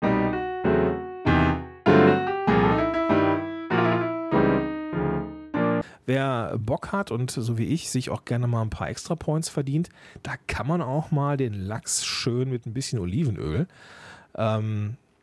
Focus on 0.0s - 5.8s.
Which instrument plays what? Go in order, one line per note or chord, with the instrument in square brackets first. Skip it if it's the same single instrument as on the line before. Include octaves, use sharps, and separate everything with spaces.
[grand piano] C2 B2 G3 D#4
F#4
E2 C#3 F#3 A3 C4 F#4
E2 C3 D#3
G2 D3 F#3 A3 C4 F4
F#4
G4
C2 A#2 F3 G#4
A4
D#4
E4
E4
G2 D#3 G3
A#2 F3 A#3 F#4
F4
E4
F4
E4
C#2 C#3 E3 G3 C4 D#4
D2 C#3 F3
A#2 F3 A#3 D4